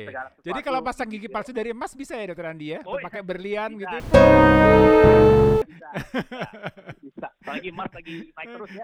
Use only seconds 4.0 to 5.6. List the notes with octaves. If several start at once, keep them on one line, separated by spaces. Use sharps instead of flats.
C2 G2 B3 D#4 C5 C#5
A4
C#2 A#2 C#3